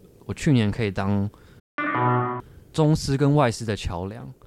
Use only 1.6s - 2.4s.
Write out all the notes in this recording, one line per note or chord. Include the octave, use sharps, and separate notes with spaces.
D4
D#4
B2